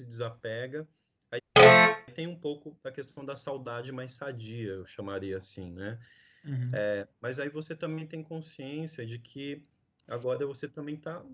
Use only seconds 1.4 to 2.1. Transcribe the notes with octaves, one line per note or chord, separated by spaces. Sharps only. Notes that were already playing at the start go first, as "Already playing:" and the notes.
F3 G#3 A3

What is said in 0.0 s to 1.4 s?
desapega, aí